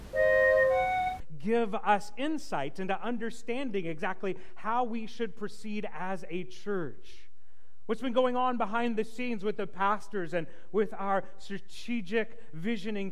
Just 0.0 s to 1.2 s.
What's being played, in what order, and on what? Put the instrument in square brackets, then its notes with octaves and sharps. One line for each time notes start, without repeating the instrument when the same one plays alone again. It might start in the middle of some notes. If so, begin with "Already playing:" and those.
[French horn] C5 [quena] D#5
[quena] F#5